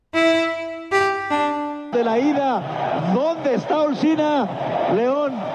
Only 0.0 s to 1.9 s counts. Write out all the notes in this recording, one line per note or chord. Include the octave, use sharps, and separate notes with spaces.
E4
G4
D4